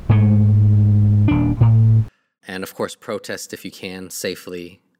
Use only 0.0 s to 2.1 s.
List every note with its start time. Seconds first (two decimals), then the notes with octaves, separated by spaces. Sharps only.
0.09 G#2 G#3 A3
1.28 D#1 D4
1.61 A2